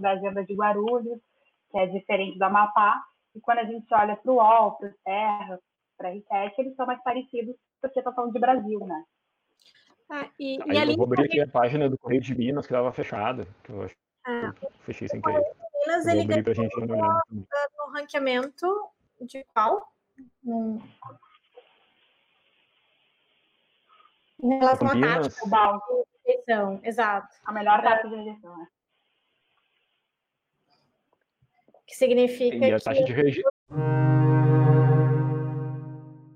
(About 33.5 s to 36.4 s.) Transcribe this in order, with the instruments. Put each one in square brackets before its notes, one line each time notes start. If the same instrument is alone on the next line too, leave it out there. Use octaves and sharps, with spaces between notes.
[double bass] C3 D#3